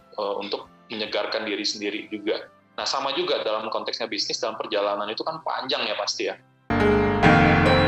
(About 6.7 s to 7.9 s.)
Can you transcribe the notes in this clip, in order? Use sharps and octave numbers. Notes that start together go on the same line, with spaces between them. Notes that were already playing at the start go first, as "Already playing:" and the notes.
Already playing: G1 A#3 D4
G#3
F1 F2 D#3 A#3
C4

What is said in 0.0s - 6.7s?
uh, untuk menyegarkan diri sendiri juga. Nah, sama juga dalam konteksnya bisnis dalam perjalanan itu kan panjang ya pasti ya.